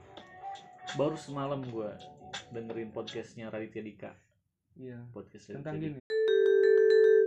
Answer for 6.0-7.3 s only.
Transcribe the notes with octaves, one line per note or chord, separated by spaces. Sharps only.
A4
G4
G4
A4
G4
A4
G4